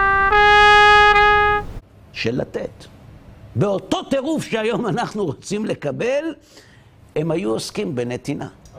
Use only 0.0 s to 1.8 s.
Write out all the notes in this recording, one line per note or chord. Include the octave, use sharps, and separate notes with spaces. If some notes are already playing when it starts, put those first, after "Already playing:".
Already playing: G4
G#4
G#4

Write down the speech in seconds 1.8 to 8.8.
של לתת. באותו טירוף שהיום אנחנו רוצים לקבל, הם היו עוסקים בנתינה.